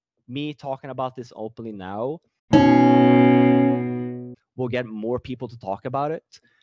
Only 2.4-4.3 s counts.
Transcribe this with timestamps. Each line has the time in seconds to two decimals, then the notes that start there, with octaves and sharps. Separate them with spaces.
2.53 B2 C#4 D#4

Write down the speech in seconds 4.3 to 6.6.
will get more people to talk about it.